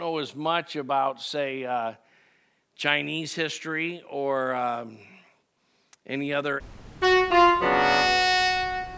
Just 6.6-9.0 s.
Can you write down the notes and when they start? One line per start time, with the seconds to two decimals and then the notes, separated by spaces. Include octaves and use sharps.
7.01 F#4
7.31 F4
7.60 C#3 F#3 B3 D4 F#4